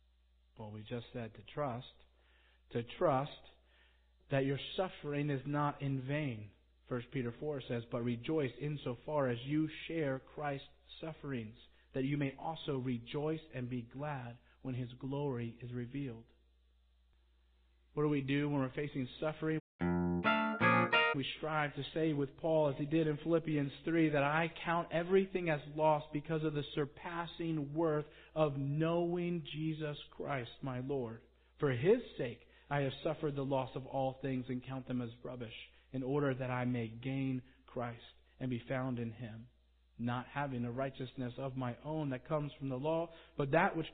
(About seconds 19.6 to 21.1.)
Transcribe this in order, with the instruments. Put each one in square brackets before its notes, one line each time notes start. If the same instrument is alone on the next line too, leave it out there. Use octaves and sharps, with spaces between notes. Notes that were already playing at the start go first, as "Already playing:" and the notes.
[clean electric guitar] F2
A3 D4 E5 F5
A#2 F3 C#4 D4 G#4
A#4 D#5 F5